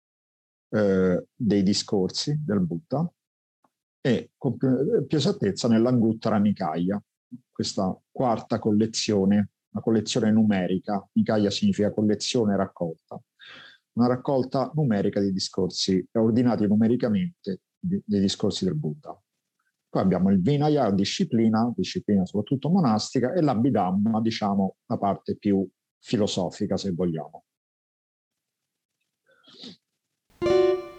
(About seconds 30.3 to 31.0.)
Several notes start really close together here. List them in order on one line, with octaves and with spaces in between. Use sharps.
F4 D5 F#4